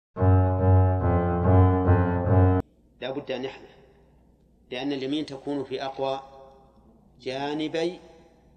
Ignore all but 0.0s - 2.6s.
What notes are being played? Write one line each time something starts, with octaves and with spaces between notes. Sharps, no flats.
F#2
F#2
F2
F#2
F2
F#2